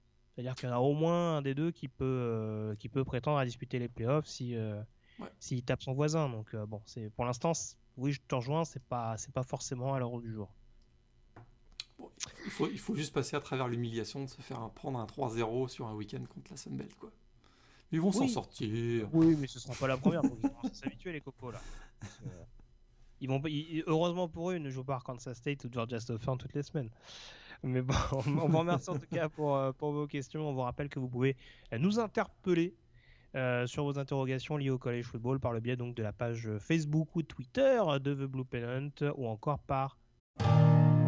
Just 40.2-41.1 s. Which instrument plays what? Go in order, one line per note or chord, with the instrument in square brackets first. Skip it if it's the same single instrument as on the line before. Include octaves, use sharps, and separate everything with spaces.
[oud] A#2 D4 [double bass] D#3 A#3